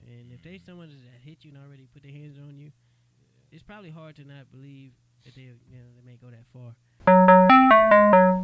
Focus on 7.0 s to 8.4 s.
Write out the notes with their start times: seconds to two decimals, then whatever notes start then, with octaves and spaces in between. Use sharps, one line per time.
7.07 F#3
7.28 F#3
7.50 C4
7.71 A3
7.91 G#3
8.13 F#3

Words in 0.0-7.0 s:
And if they someone that hit you and already put their hands on you, it's probably hard to not believe that they, you know, they may go that far.